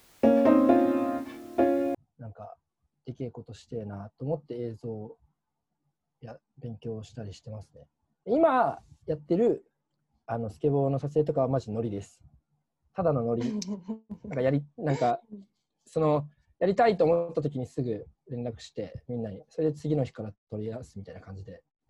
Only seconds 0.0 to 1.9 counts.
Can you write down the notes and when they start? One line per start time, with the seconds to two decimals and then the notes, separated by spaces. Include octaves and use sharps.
0.23 A#3 C#4
0.45 C4 D#4
0.69 C#4 F4
1.58 C#4 F4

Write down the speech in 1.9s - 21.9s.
なんかできることしてえなと思って映像をや勉強したりしてますね。今やってるあのスケボーの撮影とかはマジノリです。ただのノリ。なんかやり、なんか、その、やりたいと思った時にすぐ連絡して、みんなに、それで次の日から取り出すみたいな感じで